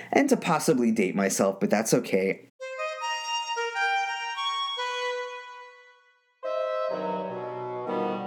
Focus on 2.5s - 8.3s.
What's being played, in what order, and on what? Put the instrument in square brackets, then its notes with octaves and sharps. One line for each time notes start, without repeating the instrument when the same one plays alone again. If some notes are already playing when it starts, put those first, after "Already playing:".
[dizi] C5
D#5
A#5
A#4
G5
A#5
C#6
B4
[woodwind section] C5 D#5 E5
G2 C3 D#3 F#3
B2
D3 D#3 F3 G3 B3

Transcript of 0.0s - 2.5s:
and to possibly date myself, but that's okay.